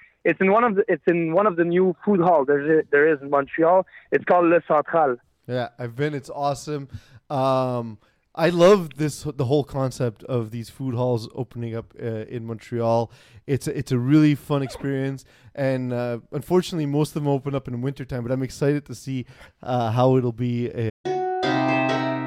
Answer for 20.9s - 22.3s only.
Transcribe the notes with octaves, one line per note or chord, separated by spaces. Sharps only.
F#4
C3 D#4 F5 B5
C5
D#4 A#4 E5 F#5